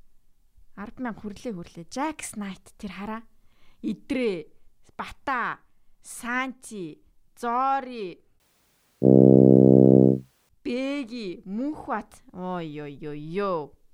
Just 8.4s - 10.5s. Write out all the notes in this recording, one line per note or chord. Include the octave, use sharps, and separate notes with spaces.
C2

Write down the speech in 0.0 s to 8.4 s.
10 мянга хүрлээ хүрлээ. Jack Knight тэр хараа. Идрээ, Бата, Санти, Зори,